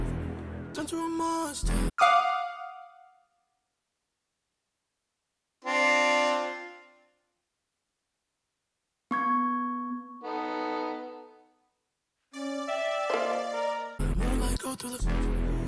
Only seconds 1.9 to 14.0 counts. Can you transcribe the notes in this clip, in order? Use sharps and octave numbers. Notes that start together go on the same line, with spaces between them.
F5 F#5 D6 D#6 F6
C4 D4 F4
B3 C#6 G#6
B3 D#4 A4
C#4 D5
E5 G5
A#3 F4 C5 D#5
A#4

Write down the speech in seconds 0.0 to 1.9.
Turn to a monster,